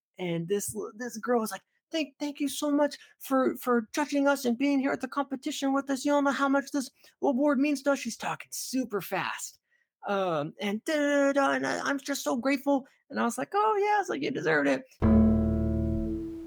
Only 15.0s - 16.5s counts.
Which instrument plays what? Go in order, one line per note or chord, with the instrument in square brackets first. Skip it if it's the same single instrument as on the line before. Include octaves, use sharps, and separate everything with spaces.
[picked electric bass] D#1 [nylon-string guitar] A2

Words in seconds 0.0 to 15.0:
And this this girl is like, thank thank you so much for for judging us and being here at the competition with us. You don't know how much this award means to us. She's talking super fast. Um and, and I'm just so grateful. And I was like, oh yeah, it's like you deserved it.